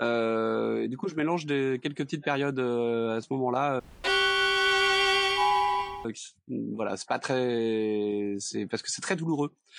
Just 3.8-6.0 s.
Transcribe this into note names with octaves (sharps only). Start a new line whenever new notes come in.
G4 C#6 F#6
G#5 B5